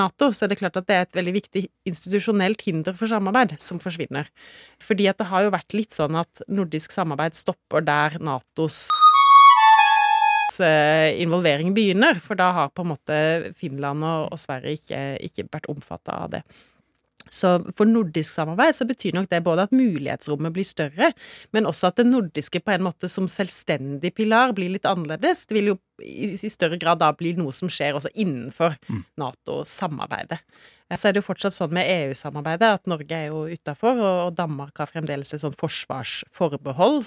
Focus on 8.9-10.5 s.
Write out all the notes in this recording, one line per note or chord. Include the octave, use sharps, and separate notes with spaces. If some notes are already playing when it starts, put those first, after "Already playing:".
Already playing: D#6
C#6
C#6
B5
A5
G#5
A5
G#5